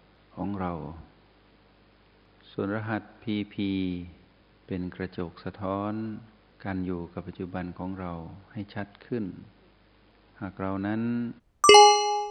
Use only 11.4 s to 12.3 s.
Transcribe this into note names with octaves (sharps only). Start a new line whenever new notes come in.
D6
G#4
G#5